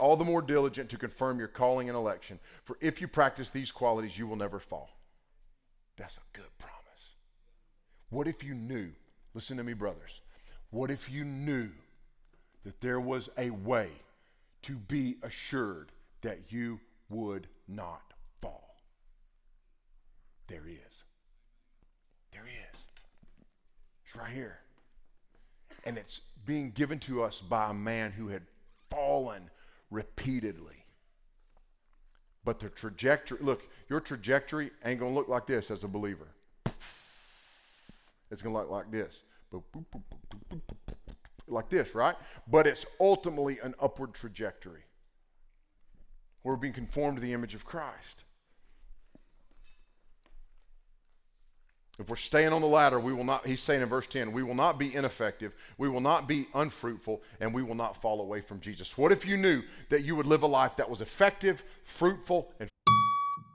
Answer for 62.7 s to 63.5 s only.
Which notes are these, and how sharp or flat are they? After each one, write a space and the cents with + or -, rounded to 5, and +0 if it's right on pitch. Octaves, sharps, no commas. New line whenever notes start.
C#6 +40